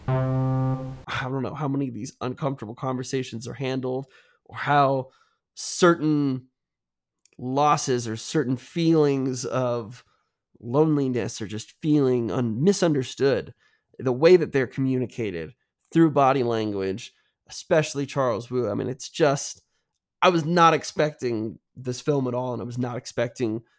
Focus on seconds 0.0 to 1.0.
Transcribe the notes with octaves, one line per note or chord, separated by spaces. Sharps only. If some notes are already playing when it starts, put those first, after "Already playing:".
C3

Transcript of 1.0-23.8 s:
I don't know how many of these uncomfortable conversations are handled or how certain losses or certain feelings of loneliness or just feeling un- misunderstood the way that they're communicated through body language especially Charles Wu. I mean it's just I was not expecting this film at all and I was not expecting